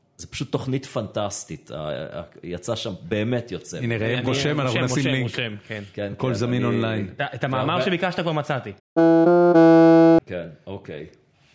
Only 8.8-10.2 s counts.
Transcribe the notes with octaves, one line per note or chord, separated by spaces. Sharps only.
E3
F3
E3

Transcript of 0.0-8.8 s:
זה פשוט תוכנית פנטסטית. יצא שם, באמת יוצא. הנה, ראם רושם, אנחנו נשים לינק. רושם, כן. כן, הכל כן, זמין אונליין. את- המאמר שביקשת כבר מצאתי.